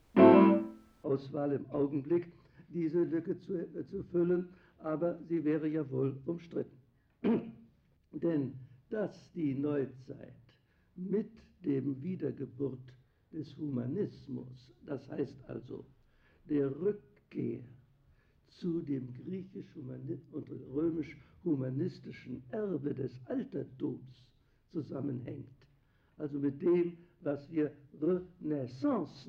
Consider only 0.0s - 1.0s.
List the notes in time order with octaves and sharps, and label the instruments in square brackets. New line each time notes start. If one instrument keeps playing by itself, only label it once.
[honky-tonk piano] A2 F#3 C4 E4 [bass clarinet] A3
[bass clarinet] G3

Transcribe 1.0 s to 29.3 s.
Auswahl im Augenblick, diese Lücke zu, äh, zu füllen, aber sie wäre ja wohl umstritten. Denn dass die Neuzeit mit dem Wiedergeburt des Humanismus, das heißt also der Rückkehr zu dem griechisch und römisch-humanistischen Erbe des Altertums zusammenhängt, also mit dem, was wir Renaissance